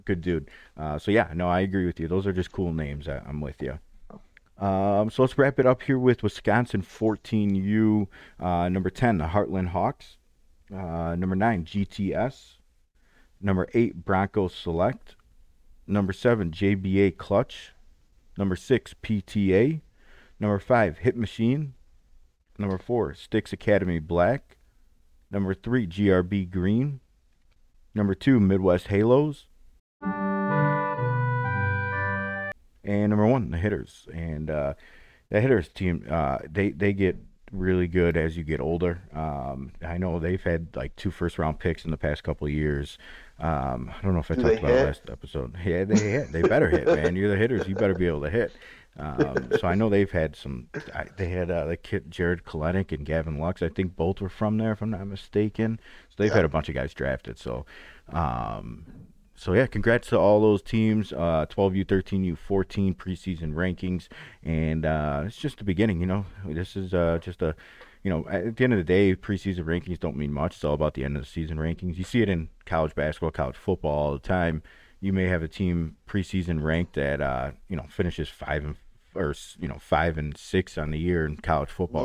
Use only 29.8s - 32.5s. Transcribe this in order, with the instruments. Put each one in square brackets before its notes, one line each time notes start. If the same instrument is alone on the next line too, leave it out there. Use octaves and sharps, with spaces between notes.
[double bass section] G3 [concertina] D4
[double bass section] D3 [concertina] B4
[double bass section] B2 [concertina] B4
[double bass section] G2 [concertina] G5
[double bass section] G2 [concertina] D5